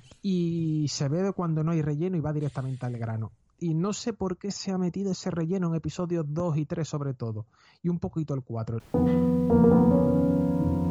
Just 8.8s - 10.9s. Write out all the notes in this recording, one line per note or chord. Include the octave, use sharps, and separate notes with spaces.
F2 D#3 B3
F2 D#3 A#3
A#3
B3
A#3
C#4
F2 D#3
F2 D#3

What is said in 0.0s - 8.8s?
Y se ve de cuando no hay relleno y va directamente al grano. Y no sé por qué se ha metido ese relleno en episodios 2 y 3 sobre todo. Y un poquito el 4.